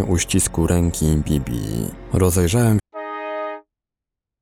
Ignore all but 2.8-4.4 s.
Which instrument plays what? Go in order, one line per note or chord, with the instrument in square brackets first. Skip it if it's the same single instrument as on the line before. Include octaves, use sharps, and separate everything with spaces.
[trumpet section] D#4 G#4 D#5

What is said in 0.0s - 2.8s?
uścisku ręki Bibi. Rozejrzałem